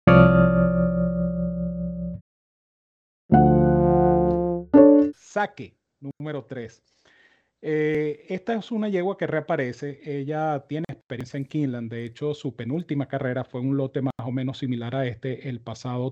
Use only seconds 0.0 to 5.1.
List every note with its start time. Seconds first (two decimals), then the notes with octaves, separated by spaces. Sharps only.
0.07 C2 F3 C#5 D5 D#6 F6
3.32 D2 F3 F#5
4.74 D4 A4 C#5